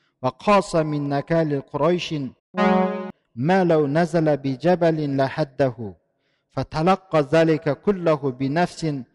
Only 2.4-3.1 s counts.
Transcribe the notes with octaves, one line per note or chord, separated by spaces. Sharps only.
F#3 G#3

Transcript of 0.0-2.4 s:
وقاس من نكال قريش